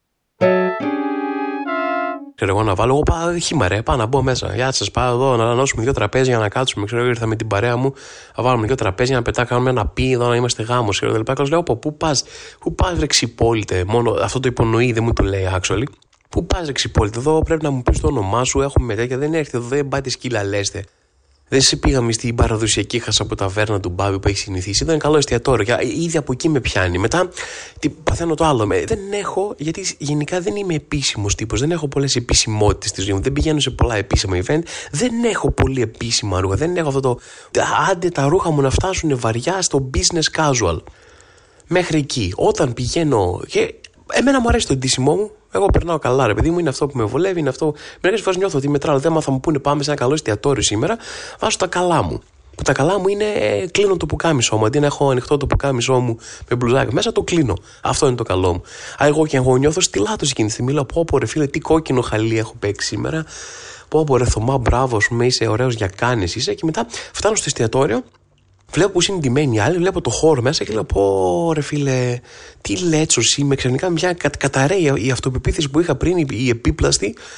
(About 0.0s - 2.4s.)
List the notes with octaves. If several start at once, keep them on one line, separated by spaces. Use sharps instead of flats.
F#3 A4 C#5 D#5 E5 A5
C#4 D4 G4 G#4 G#5
F4 E5 F5